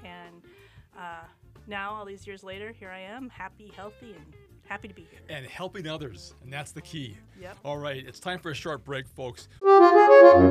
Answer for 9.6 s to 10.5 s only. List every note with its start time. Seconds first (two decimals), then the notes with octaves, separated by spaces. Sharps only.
9.64 G4
9.79 F4
9.94 G#4
10.09 C#5
10.21 F4
10.33 F#2